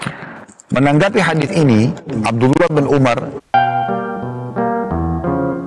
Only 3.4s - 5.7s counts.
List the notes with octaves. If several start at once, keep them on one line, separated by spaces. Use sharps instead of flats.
B2 F5 G5
G3 A#3
B2
G3 A#3
E2
C#3 F3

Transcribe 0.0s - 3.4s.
Menanggapi hadis ini, Abdullah bin Umar